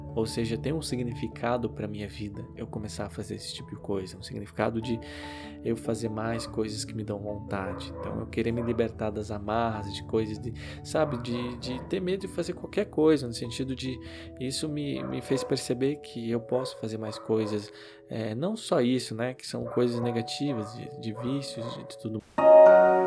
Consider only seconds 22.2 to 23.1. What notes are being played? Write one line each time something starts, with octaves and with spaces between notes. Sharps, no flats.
C#4 F#4 D#5 A#5
F#3 A#4 F#5